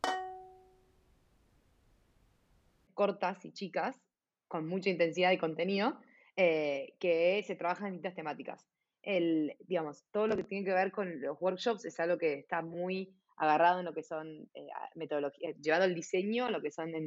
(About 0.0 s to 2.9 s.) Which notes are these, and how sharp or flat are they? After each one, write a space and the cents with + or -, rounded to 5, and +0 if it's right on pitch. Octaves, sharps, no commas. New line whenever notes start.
F#4 +15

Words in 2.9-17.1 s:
cortas y chicas, con mucha intensidad y contenido, eh, que se trabajan en distintas temáticas. El, digamos, todo lo que tiene que ver con los workshops es algo que está muy agarrado en lo que son eh, metodologías, llevado al diseño, lo que son en